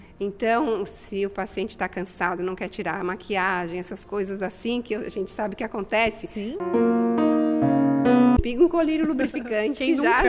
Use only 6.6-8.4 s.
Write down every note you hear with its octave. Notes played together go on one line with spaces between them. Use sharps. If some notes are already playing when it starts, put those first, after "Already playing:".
Already playing: F#3 F4
A#3
D#4
C#3
B3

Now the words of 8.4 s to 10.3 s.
pinga um colírio lubrificante que já nunca?